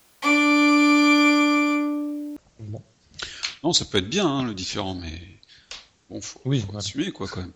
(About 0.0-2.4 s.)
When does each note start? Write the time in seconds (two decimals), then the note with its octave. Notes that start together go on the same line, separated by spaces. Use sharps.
0.22 D4 D6